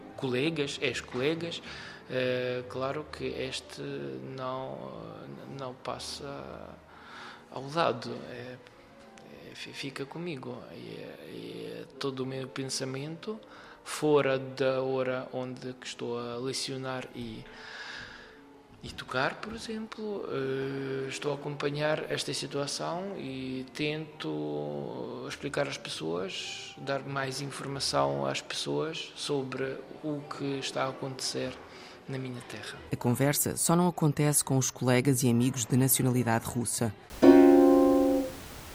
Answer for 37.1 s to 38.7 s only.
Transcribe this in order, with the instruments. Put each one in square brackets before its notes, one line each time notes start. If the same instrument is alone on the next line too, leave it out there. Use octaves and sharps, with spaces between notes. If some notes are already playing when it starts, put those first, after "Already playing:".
[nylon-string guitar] C4 C#4 D#4 F4 F#4 C5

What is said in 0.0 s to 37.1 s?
colegas, ex-colegas. Uh, claro que este não não passa ao lado, é, é, fica comigo e, e todo o meu pensamento fora da hora onde estou a lecionar e e tocar, por exemplo, eh, estou a acompanhar esta situação e tento explicar às pessoas, dar mais informação às pessoas sobre o que está a acontecer na minha terra. A conversa só não acontece com os colegas e amigos de nacionalidade russa,